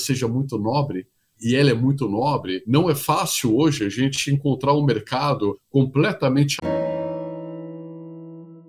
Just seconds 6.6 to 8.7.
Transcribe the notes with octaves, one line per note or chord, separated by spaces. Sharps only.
E3 C#4 D#4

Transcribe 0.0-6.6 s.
seja muito nobre, e ela é muito nobre, não é fácil hoje a gente encontrar um mercado completamente